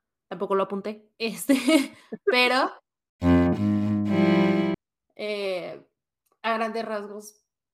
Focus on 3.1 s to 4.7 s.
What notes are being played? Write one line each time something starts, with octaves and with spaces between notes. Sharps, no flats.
F2
G#2
F3 G3 E4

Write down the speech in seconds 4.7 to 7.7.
eh, a grandes rasgos